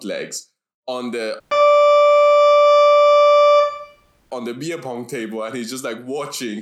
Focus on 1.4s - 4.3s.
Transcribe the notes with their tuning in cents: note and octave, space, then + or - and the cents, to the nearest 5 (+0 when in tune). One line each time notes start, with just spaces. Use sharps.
D5 -5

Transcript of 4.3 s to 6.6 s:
on the beer pong table, and he's just like watching